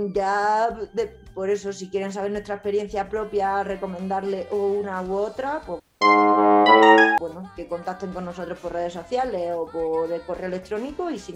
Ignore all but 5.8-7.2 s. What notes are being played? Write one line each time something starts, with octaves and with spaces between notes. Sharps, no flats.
G#2 C6
G#2
A2 B5
A#5
G#5